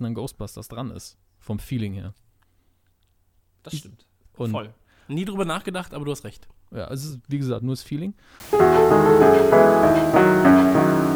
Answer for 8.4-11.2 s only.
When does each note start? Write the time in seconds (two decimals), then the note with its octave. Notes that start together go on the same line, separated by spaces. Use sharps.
8.53 G#4
8.59 E2 F#4
8.76 A4
8.90 D#3 G#3 G#4
9.06 A4
9.21 F#2 G#4
9.52 E3 G#3 B3 E4
9.83 D#2 E4
10.14 D#3 F#3
10.45 F#2 C#4
10.75 D#3 F#3